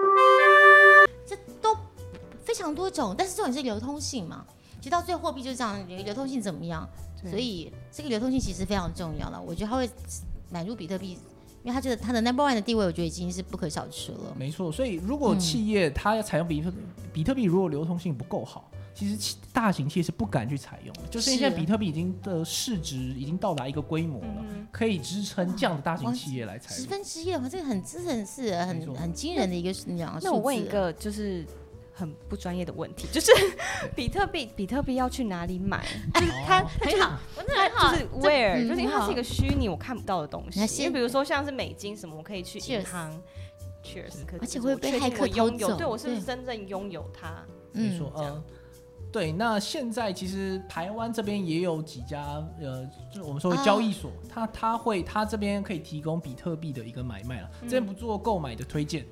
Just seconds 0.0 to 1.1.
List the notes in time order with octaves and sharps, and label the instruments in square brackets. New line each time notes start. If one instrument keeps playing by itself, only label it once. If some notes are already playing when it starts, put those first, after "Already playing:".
Already playing: [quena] G4
[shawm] C5
D5